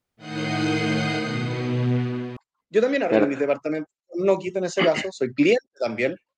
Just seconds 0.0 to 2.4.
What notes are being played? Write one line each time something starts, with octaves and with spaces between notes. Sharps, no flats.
A2 D#3 F#5 D#6 G6 C7
B2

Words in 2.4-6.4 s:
Yo también arreglo mi departamento, no quito en ese caso, soy cliente también,